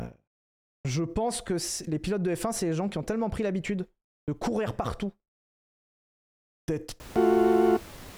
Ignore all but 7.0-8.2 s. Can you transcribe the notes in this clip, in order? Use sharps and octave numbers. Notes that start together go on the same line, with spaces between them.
A3 F4 F#4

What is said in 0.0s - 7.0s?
Je pense que les pilotes de F1, c'est les gens qui ont tellement pris l'habitude de courir partout, d'être